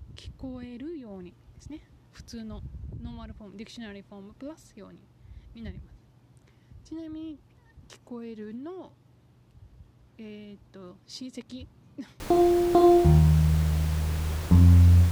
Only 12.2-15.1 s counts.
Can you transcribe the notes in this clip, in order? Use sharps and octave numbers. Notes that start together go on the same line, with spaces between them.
F4
F4
D#2
F2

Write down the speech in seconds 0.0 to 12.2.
聞こえるようにですね。普通の normal form dictionary form plus ように になります。ちなみに聞こえるのえっ、と親戚